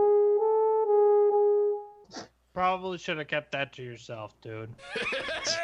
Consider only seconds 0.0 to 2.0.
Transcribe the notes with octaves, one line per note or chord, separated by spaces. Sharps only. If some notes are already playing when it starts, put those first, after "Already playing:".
Already playing: G#4
A4
G#4
G#4